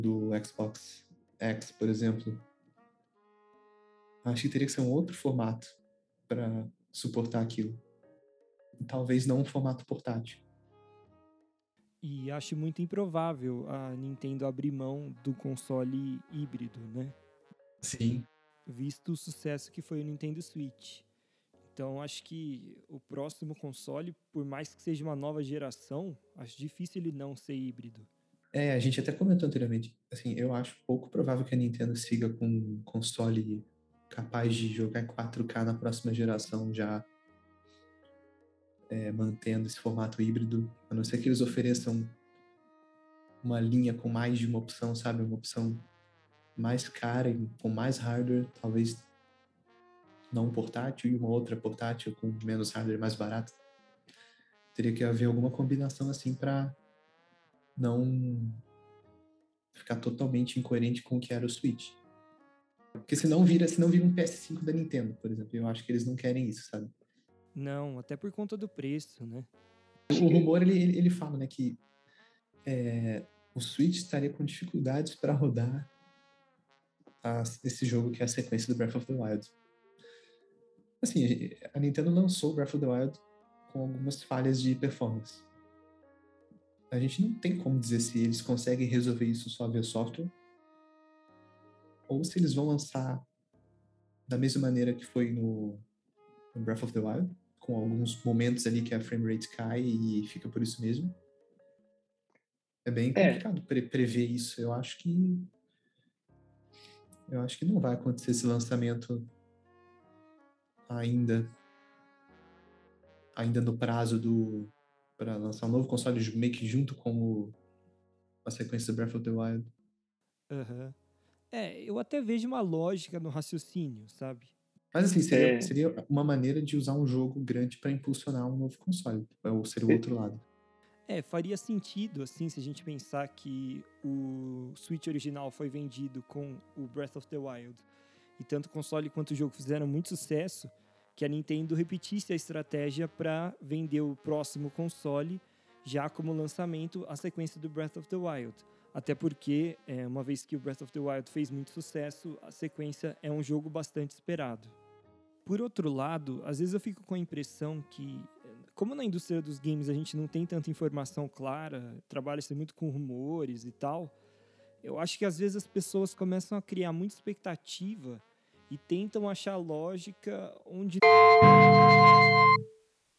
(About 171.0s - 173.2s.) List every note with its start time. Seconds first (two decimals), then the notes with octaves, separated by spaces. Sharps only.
171.03 A4 F5 C6
171.42 A#2 D3 G3